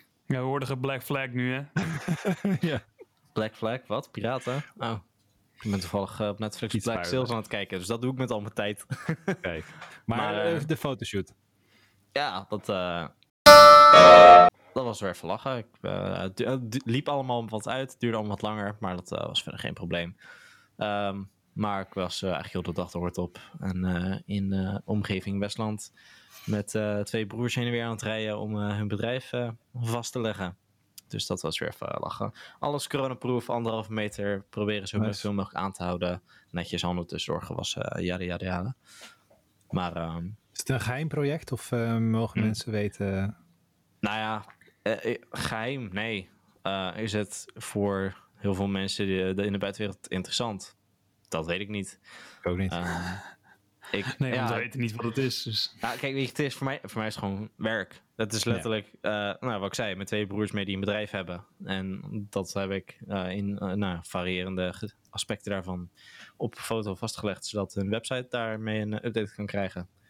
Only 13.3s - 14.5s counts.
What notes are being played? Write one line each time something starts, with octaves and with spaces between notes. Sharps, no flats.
D4 E6
F2 A#3 C#5 D#5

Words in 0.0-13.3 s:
Ja, we worden ge Black Flag nu, hè? ja. Black Flag, wat? Piraten? Oh. Ik ben toevallig eh, op Netflix Iets Black. Sails aan het kijken. Dus dat doe ik met al mijn tijd. Kijk. Maar, Maar, eh, de fotoshoot. Ja, dat, eh,